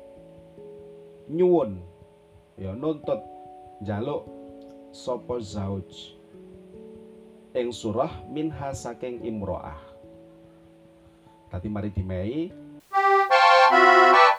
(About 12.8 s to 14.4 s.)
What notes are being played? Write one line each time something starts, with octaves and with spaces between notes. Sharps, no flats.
G4
C5 F5 G5 A5 C6 C#6
C4 F4 F#4 E5 B5
B4 D5 E5 G5 A5 C#6